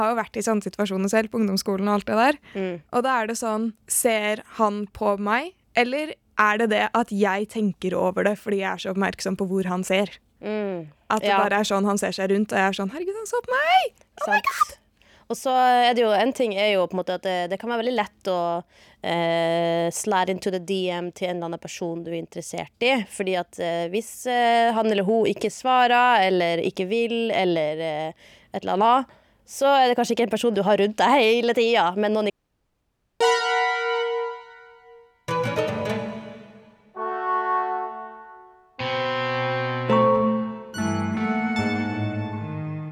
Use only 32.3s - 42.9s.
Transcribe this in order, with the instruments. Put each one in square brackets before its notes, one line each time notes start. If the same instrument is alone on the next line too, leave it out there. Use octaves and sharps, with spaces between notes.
[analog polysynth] A#4 F#5 B5
[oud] E3 B4
E3 C4 C#4
D#4 A4 D#5
D2 G2 G3
G#3 A3
[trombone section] A3 F#4
[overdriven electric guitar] B2 [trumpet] C4
[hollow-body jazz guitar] A3 [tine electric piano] C5 A#5 C#6
[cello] G2 E3 [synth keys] A3 F#6
[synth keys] A3 [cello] A#3 F#5
[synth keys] G#2 A5
[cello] A2
D#3